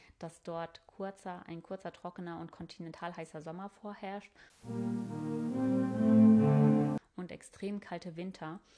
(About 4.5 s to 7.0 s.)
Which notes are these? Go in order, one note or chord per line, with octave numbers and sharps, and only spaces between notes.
A#2 G3 A#3
D#3 A#3
A#2 G3 C4
A2 A3 C4
D3 A3 C4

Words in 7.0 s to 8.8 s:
und extrem kalte Winter.